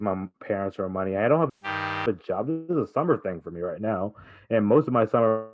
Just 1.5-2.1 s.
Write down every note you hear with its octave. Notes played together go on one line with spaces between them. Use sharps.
G2 D#3 G4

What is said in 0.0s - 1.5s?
my parents for money. I don't have